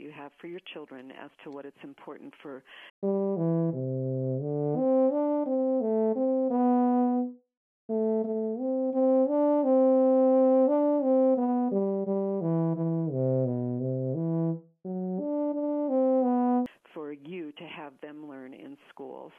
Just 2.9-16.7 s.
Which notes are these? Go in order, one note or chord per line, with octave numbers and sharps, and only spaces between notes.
G3
E3
C3
D3
C4
D4
C4
A3
C4
B3
A3
A3
C4
C4
D4
C4
D4
C4
B3
G3
G3
E3
E3
C3
B2
C3
E3
F#3
D4
D4
C4
B3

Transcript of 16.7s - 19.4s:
for you to have them learn in school.